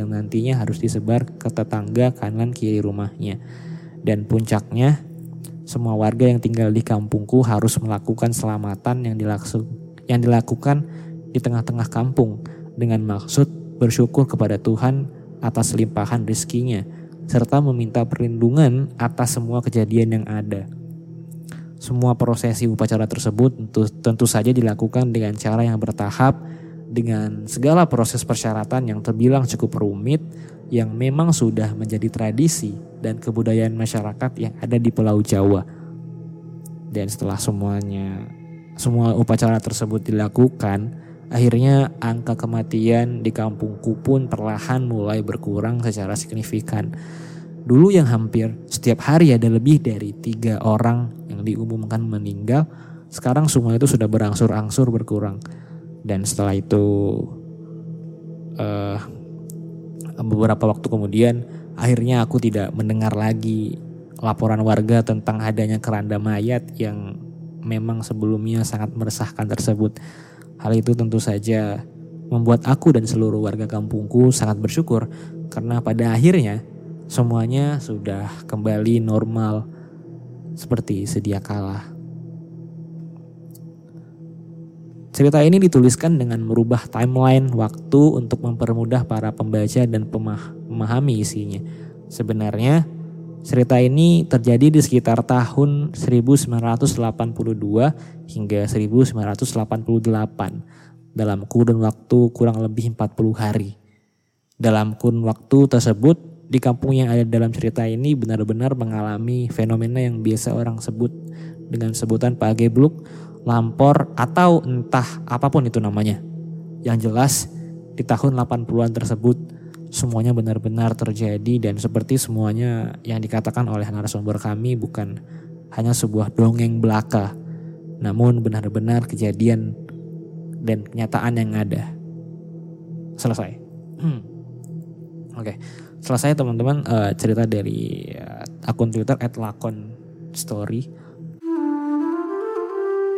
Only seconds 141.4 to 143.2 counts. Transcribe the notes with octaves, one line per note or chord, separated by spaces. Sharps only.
E4
D4
E4
F4
G4
A4
F4
G4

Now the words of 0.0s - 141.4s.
yang nantinya harus disebar ke tetangga kanan kiri rumahnya. Dan puncaknya, semua warga yang tinggal di kampungku harus melakukan selamatan yang yang dilakukan di tengah-tengah kampung dengan maksud bersyukur kepada Tuhan atas limpahan rizkinya serta meminta perlindungan atas semua kejadian yang ada. Semua prosesi upacara tersebut tentu, tentu saja dilakukan dengan cara yang bertahap dengan segala proses persyaratan yang terbilang cukup rumit yang memang sudah menjadi tradisi dan kebudayaan masyarakat yang ada di Pulau Jawa. Dan setelah semuanya semua upacara tersebut dilakukan, Akhirnya angka kematian di kampungku pun perlahan mulai berkurang secara signifikan. Dulu yang hampir setiap hari ada lebih dari tiga orang yang diumumkan meninggal, sekarang semua itu sudah berangsur-angsur berkurang. Dan setelah itu uh, beberapa waktu kemudian akhirnya aku tidak mendengar lagi laporan warga tentang adanya keranda mayat yang memang sebelumnya sangat meresahkan tersebut. Hal itu tentu saja membuat aku dan seluruh warga kampungku sangat bersyukur karena pada akhirnya semuanya sudah kembali normal seperti sedia kala. Cerita ini dituliskan dengan merubah timeline waktu untuk mempermudah para pembaca dan memahami isinya. Sebenarnya Cerita ini terjadi di sekitar tahun 1982 hingga 1988 dalam kurun waktu kurang lebih 40 hari. Dalam kurun waktu tersebut, di kampung yang ada dalam cerita ini benar-benar mengalami fenomena yang biasa orang sebut dengan sebutan pagebluk, lampor, atau entah apa pun itu namanya. Yang jelas di tahun 80-an tersebut semuanya benar-benar terjadi dan seperti semuanya yang dikatakan oleh narasumber kami bukan hanya sebuah dongeng belaka, namun benar-benar kejadian dan kenyataan yang ada. Selesai. Hmm. Oke, okay. selesai teman-teman uh, cerita dari uh, akun Twitter @lakon_story.